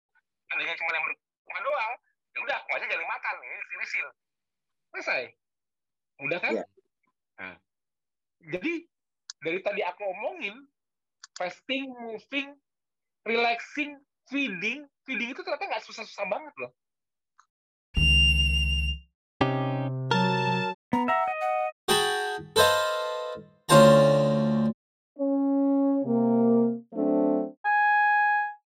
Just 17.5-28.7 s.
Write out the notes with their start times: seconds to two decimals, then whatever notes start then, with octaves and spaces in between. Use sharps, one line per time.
17.97 C#2 D#3 F7
19.41 C3 C#4 D#4 G4
20.11 F#3 A#4 A5
20.93 B3 A#5
21.08 E5 F#5 A#5
21.28 D#5
21.41 F#5
21.88 F#4 G#4 G5 A5 B5
22.56 A4 B4 C5 D#5 F5
23.69 D2 C#4 F4 C5 A5 A#5
25.19 C#4 C#5
26.04 C3 A#3
26.95 F#3 A3 C4 D4 C5
27.66 G#5